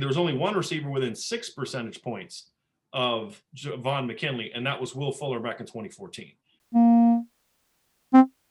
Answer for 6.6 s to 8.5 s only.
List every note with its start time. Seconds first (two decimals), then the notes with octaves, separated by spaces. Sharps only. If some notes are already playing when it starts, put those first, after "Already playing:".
6.74 A#3
8.14 C4